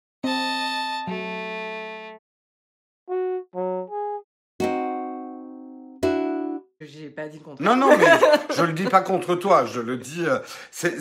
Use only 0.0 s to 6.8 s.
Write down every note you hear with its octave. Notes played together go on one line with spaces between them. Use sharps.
C4 D#5 A5
F#3 A3
F#4
F#3
G#4
C4 D#4 F#4
D4 E4 F#4